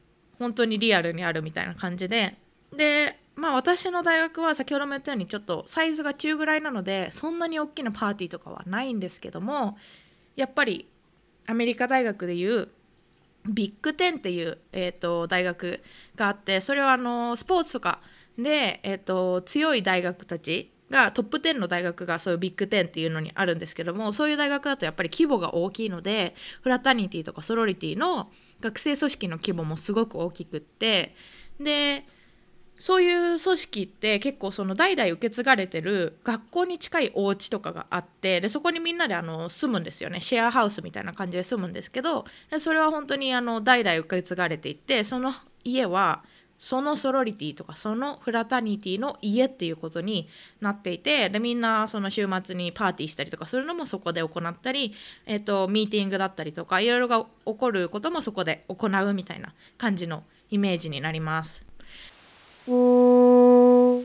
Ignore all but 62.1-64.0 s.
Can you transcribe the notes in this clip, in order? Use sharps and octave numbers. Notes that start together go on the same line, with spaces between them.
B3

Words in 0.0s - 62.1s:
本当にリアルにあるみたいな感じで。でまあ私の大学は先ほども言ったようにちょっとサイズが中ぐらいなのでそんなに大きなパーティーとかはないんですけどもやっぱりアメリカ大学でいうビッグテンっていう、えーと、大学があってそれはあのスポーツとか で、えーと、強い大学たちがトップ10の大学がそういうビッグ10っていうのにあるんですけどもそういう大学だとやっぱり規模が大きいのでフラタニティとかソロリティの 学生組織の規模もすごく大きくってでそういう組織って結構その代々受け継がれてる学校に近いお家とかがあってでそこにみんなであの住むんですよねシェアハウスみたいな感じで住むんですけどでそれは本当にあの代々受け継がれていてその家はそのソロリティとかそのフラタニティの家っていうことになっていてでみんなその週末にパーティーしたりとかするのもそこで行ったり、えーと、ミーティングだったりとかいろいろが起こることもそこで行うみたいな感じのイメージになります。